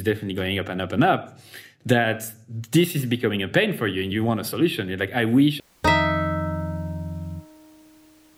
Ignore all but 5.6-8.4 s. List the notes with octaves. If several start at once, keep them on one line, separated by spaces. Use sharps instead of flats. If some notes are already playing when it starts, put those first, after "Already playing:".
F2 D#3 D#4 E5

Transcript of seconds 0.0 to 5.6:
definitely going up and up and up, that this is becoming a pain for you and you want a solution. You're like, I wish